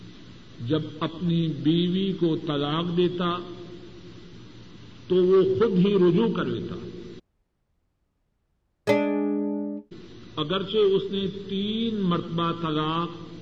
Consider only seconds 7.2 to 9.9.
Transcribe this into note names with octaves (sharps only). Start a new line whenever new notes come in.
G#3 D4